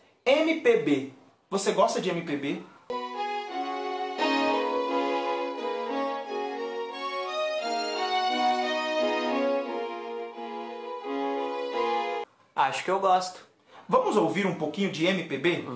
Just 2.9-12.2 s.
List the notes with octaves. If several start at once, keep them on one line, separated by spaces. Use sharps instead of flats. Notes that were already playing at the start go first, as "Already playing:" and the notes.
Already playing: B3 F#4 B4 B5
G#4 G#5
C#4 F4 F#4 G#4 F#5
A#3 C#4 D#4 F4 G#4 D#5
B4
C#4 F4 G#4
A#3 D#4 G#4 B4
C#4 C#5
A#3 C#4 F#4 G#4 G#5
A#4 A#5
C#4 F#4 C#5 C#6
D#5 D#6
A#3 D#4 G#4 F5 F6
F#4 F#5
B3 D#4 F#4
D#4 D#5
B3 F4 G#4
C#4 C#5
A#3 F4 G#4 A#4
A#4
A#3 F4 G#4 B4
C#4 F4 G#4
B4
A#3 F4 G#4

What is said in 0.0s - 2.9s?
MPB. Você gosta de MPB?